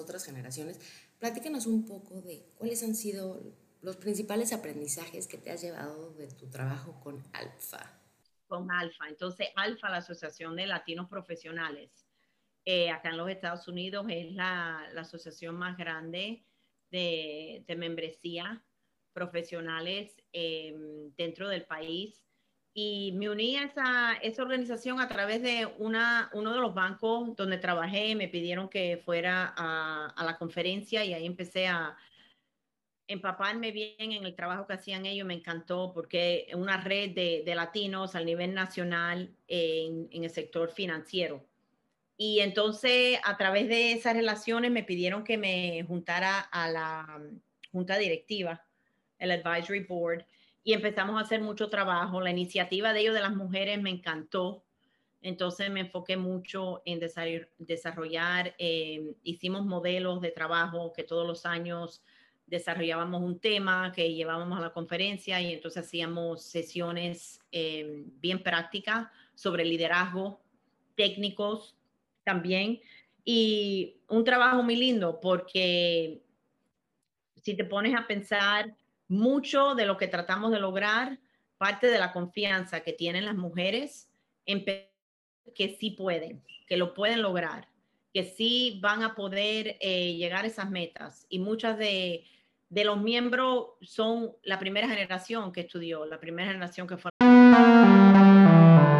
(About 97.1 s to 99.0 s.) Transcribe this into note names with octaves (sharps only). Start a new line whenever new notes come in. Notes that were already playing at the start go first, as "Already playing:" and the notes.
B3
A#3
G3
G3
E3
D3